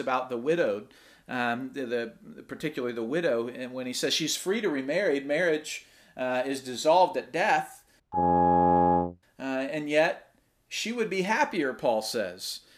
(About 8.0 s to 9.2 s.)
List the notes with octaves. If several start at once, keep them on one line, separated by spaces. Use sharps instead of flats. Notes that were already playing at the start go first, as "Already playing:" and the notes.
F2 G#5